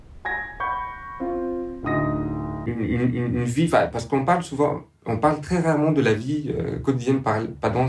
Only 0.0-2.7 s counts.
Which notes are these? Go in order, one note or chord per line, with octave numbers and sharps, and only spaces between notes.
G#5 G#6 A#6
F#5 B5 C#6 G6
C4 F4
D1 D2 D#4 D#6 A#6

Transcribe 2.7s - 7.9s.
une, une, vie, parce qu'on parle souvent, on parle très rarement de la vie euh, quotidienne pendant